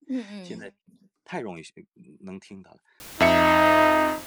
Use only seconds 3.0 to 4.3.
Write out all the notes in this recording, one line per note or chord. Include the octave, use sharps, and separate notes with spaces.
F2 D#4 E5 C#7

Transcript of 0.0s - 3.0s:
嗯嗯，现在太容易能听到了，